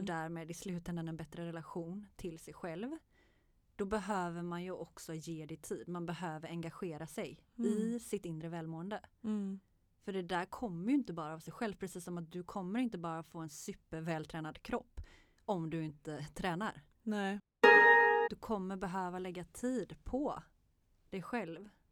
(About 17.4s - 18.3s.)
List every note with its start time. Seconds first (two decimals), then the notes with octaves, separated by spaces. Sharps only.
17.63 G#4 A#4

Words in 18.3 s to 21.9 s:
Du kommer behöva lägga tid på dig själv